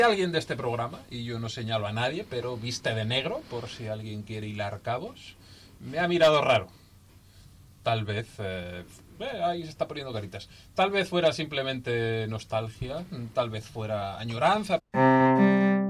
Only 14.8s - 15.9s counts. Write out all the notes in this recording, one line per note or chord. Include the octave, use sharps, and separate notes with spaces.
C3
G3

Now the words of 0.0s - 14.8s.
alguien de este programa, y yo no señalo a nadie, pero viste de negro, por si alguien quiere hilar cabos, me ha mirado raro. Tal vez... eh, ahí se está poniendo caritas. Tal vez fuera simplemente nostalgia, tal vez fuera añoranza